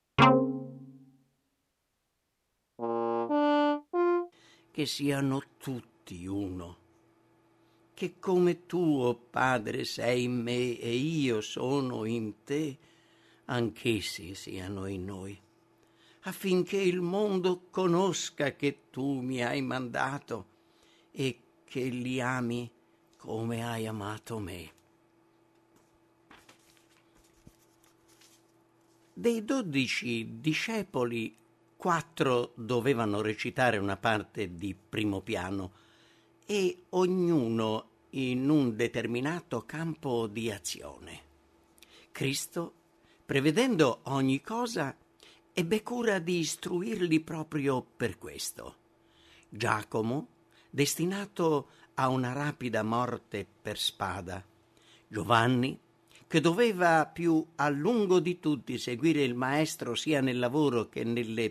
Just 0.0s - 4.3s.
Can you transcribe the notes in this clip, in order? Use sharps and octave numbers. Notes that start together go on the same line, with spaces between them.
C#3 A#3 C4
A#2
D4
F4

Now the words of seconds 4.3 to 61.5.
che siano tutti uno che come tu, oh Padre, sei in me e io sono in te, anch'essi siano in noi, affinché il mondo conosca che tu mi hai mandato e che li ami come hai amato me. Dei dodici discepoli, quattro dovevano recitare una parte di primo piano, e ognuno in un determinato campo di azione. Cristo, prevedendo ogni cosa, ebbe cura di istruirli proprio per questo. Giacomo, destinato a una rapida morte per spada. Giovanni, che doveva più a lungo di tutti seguire il Maestro sia nel lavoro che nelle